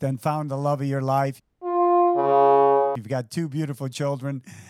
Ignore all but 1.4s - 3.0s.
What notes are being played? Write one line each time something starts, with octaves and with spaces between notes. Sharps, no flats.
F4
C#3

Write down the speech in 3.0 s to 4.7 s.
You've got two beautiful children.